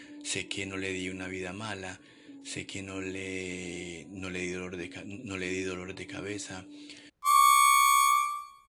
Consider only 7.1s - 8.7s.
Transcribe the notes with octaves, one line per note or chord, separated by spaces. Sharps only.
C#6 D6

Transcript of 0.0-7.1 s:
sé que no le di una vida mala, sé que no le, no le, di, dolor de, no le di dolor de cabeza,